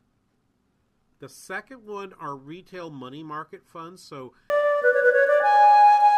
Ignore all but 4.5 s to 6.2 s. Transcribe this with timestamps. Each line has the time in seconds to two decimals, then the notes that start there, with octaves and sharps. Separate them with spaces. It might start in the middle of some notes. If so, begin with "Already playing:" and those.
Already playing: D5
4.83 B4
4.94 C#5
5.03 B4
5.13 C#5
5.28 D5
5.42 G#5
6.01 G#5